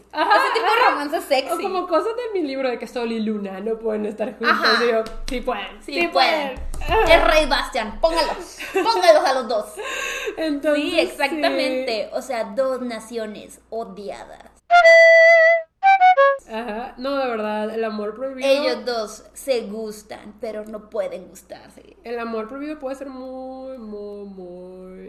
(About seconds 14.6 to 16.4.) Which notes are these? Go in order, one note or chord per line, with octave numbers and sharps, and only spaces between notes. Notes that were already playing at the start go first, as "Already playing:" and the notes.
F5
E5
G5
F#5
C#5